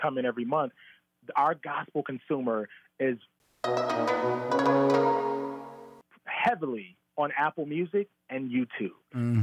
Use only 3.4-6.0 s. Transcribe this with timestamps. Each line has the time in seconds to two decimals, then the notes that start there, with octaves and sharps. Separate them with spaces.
3.64 B2 D#5
3.77 E5
3.89 A#2 D#4 D#5
4.07 B3 B4
4.22 B2
4.50 C#3 B4
4.59 C#5
4.66 B3 B4
4.90 B4
4.94 A#3 A#4